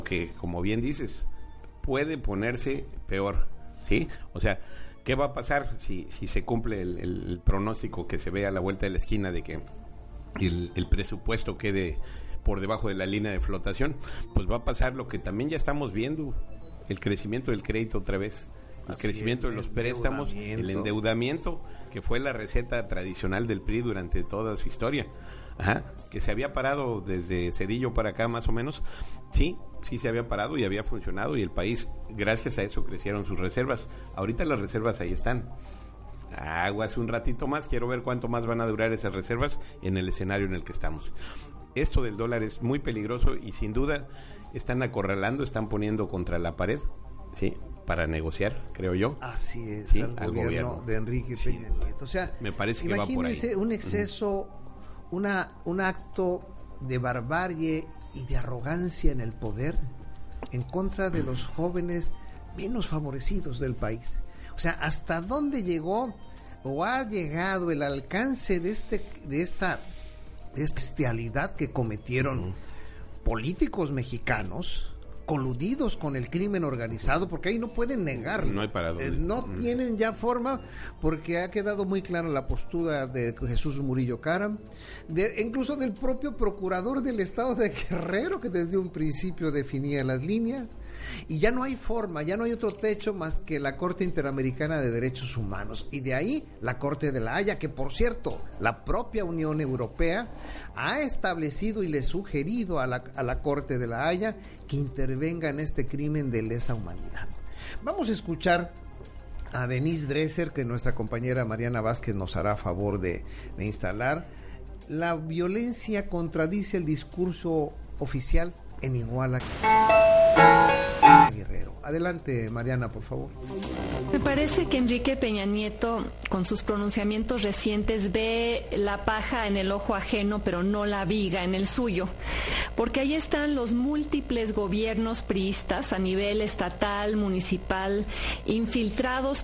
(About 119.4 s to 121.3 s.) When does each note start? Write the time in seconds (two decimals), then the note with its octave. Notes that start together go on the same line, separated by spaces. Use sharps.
119.63 A3
119.89 E5
120.36 A2 E3 B3 A#4 C#5 G#5
120.68 B4 C#5
121.03 E2 D3 G4 G#5 A5